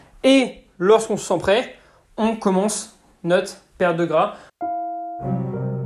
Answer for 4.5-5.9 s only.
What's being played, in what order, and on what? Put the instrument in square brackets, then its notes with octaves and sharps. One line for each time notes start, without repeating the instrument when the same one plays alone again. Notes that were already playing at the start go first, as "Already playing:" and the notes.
[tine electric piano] E4 F5
[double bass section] C3 F#3 G3
[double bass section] C3 [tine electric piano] A#4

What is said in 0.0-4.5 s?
Et lorsqu'on se sent prêt, on commence notre perte de gras